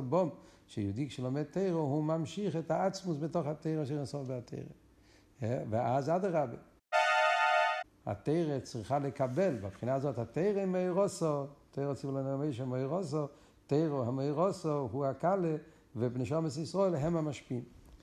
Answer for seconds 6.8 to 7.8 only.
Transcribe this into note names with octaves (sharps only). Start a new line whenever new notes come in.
D#5 F5 F#5 A5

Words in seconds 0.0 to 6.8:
בו, שיהודי כשלומד תרא, הוא ממשיך את העצמוס בתוך התרא של אינסוף בהתרא. אה, ואז אדרבה,